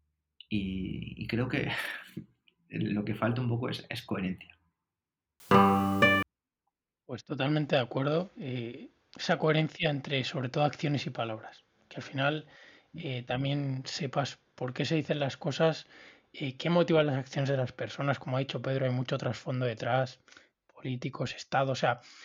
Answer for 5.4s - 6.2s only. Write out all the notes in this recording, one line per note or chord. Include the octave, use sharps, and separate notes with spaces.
G2 G3
D5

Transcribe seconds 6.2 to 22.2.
Pues totalmente de acuerdo. Eh, esa coherencia entre sobre todo acciones y palabras. Que al final eh, también sepas por qué se dicen las cosas, eh, qué motivan las acciones de las personas. Como ha dicho Pedro, hay mucho trasfondo detrás, políticos, Estado, o sea,